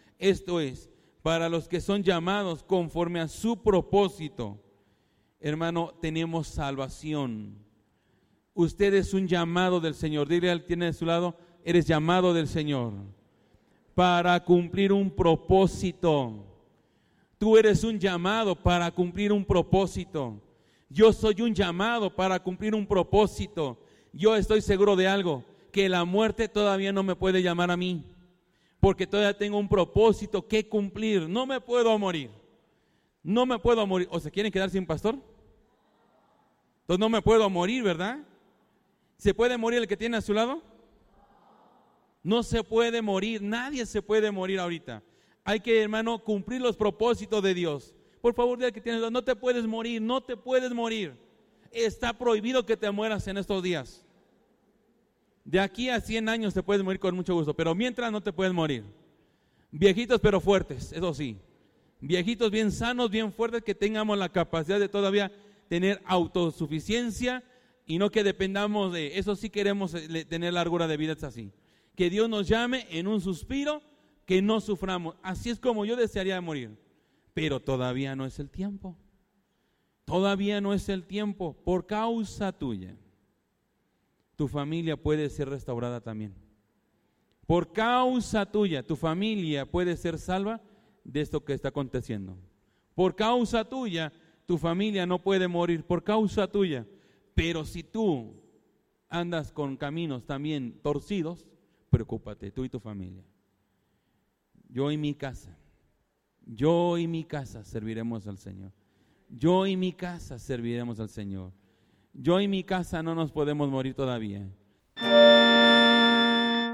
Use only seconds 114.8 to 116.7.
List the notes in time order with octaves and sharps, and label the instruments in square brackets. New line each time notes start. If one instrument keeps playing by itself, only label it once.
[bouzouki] D3 G3 D5 [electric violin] A#3 A6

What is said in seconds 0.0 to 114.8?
Esto es, para los que son llamados conforme a su propósito. Hermano, tenemos salvación. Usted es un llamado del Señor. Dile al tiene de su lado, eres llamado del Señor para cumplir un propósito. Tú eres un llamado para cumplir un propósito. Yo soy un llamado para cumplir un propósito. Yo estoy seguro de algo, que la muerte todavía no me puede llamar a mí, porque todavía tengo un propósito que cumplir. No me puedo morir. No me puedo morir. ¿O se quieren quedar sin pastor? Entonces no me puedo morir, ¿verdad? ¿Se puede morir el que tiene a su lado? No se puede morir, nadie se puede morir ahorita. Hay que, hermano, cumplir los propósitos de Dios. Por favor, dile que tienes, no te puedes morir, no te puedes morir. Está prohibido que te mueras en estos días. De aquí a 100 años te puedes morir con mucho gusto, pero mientras no te puedes morir. Viejitos pero fuertes, eso sí. Viejitos bien sanos, bien fuertes, que tengamos la capacidad de todavía tener autosuficiencia y no que dependamos de eso. Sí queremos eh, tener largura de vida, es así. Que Dios nos llame en un suspiro que no suframos. Así es como yo desearía morir. Pero todavía no es el tiempo. Todavía no es el tiempo. Por causa tuya, tu familia puede ser restaurada también. Por causa tuya, tu familia puede ser salva de esto que está aconteciendo. Por causa tuya, tu familia no puede morir. Por causa tuya. Pero si tú andas con caminos también torcidos, preocúpate, tú y tu familia yo y mi casa, yo y mi casa serviremos al Señor. Yo y mi casa serviremos al Señor. Yo y mi casa no nos podemos morir todavía.